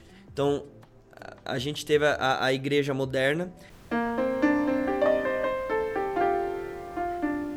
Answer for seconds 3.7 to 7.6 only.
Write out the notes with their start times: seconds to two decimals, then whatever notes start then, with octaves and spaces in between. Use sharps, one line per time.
3.91 A#3
4.18 C4
4.42 D4
4.67 C4
4.87 G4
5.01 D5
5.06 D#5
5.25 C5
5.44 C5
5.70 A4
5.96 G4
6.16 F4
6.21 G4
6.97 F4
7.22 D4